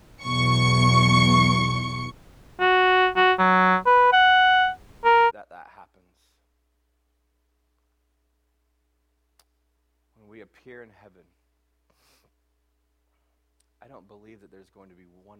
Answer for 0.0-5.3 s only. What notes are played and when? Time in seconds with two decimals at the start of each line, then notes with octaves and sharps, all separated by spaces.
0.23 B1 E2 C#6 C#7
2.60 F#4
3.17 F#4
3.39 F#3
3.86 B4
4.13 F#5
5.05 A#4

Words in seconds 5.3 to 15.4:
that that happens, when we appear in heaven, I don't believe that there's going to be one